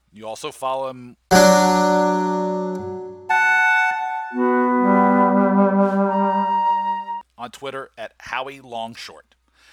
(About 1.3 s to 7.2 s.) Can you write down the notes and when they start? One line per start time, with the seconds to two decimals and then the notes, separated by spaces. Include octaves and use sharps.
1.31 F#3 D4
3.30 F#5 A5
4.33 B3 F#4
4.78 G3
6.08 A#5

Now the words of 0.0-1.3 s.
You also follow him